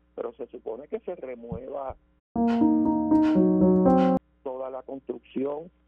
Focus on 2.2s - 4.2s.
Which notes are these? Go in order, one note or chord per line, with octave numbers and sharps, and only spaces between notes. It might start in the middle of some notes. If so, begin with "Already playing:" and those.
A#3
D#4
D#4
D#4
F#3
F#3
C4